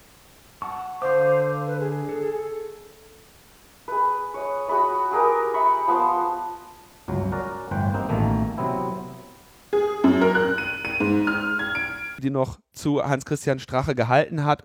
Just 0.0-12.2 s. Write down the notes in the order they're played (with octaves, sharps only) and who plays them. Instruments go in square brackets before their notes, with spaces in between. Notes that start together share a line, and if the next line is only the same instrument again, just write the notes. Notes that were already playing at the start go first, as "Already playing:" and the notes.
[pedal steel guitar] F#5 A5 C#6
[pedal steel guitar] D3 F5 D6 [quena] C5
[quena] B4
G#4
[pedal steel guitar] A4
[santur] G#4 B4
C#5 D#6
F#4 G#4 B5 D#6
G4 G#4 A#4 B4
E5 B5 C#6
F3 B3 A5 C6
[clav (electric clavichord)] G1 C#2 F#3
C#4 F#4 A#4 D5
G1 A2 E3 C5 F#5 G5
G3 A#3 C4 D#4
A1 B2 D#3 A3 A#3
C3 F#3 B3 C4 E4
[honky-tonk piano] G#4
F#2
A#4
F#6
D#7
D#7
G#2
F6
G#6
D7